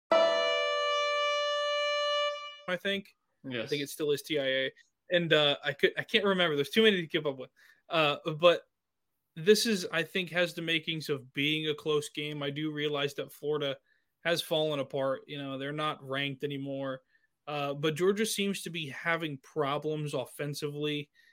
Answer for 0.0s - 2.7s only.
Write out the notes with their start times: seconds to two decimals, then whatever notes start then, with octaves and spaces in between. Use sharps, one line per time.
0.11 B4 D5 E5